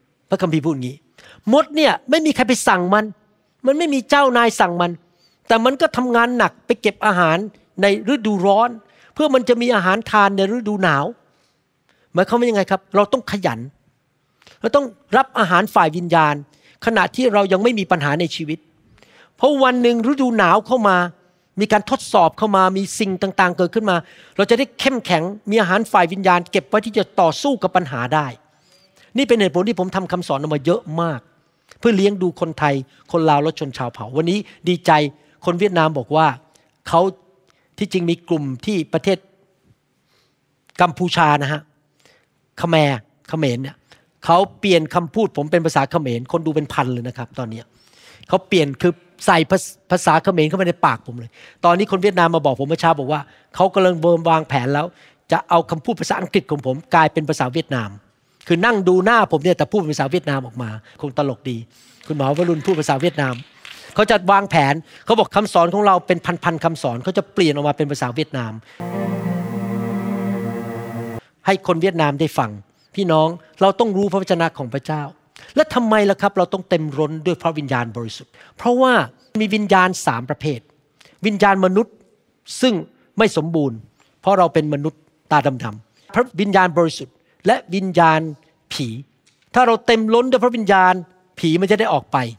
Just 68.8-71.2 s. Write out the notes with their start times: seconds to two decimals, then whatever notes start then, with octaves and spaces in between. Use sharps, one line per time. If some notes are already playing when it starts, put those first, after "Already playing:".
Already playing: A#2 F3
68.92 G3
69.21 F3
69.49 G3